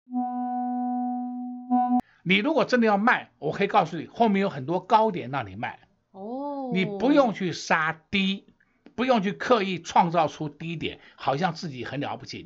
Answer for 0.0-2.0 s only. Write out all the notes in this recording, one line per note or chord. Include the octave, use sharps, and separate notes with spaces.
B3
B3